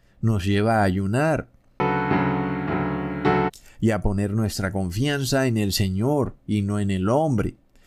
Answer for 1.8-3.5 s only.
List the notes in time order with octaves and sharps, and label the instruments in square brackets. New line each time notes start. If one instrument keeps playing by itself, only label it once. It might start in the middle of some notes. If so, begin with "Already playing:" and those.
Already playing: [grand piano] D2 C#3 F#3 F#4 A4 B4
D2 C#3 F#3
D2 C#3 F#3
D2 C#3 F#3 F#4 A4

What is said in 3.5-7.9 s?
y a poner nuestra confianza en el Señor y no en el hombre.